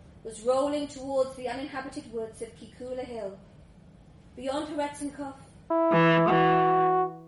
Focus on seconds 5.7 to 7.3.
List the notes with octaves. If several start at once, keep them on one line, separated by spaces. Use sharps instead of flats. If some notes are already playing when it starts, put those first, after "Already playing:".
Already playing: E4
E3
E3 F#4